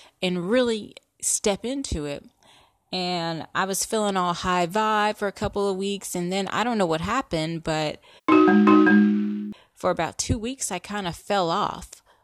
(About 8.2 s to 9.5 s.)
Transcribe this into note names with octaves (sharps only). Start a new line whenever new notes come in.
D#4 F#4
G#3
D#4 F#4
G#3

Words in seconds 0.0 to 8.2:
and really step into it. And I was feeling all high vibe for a couple of weeks. And then I don't know what happened, but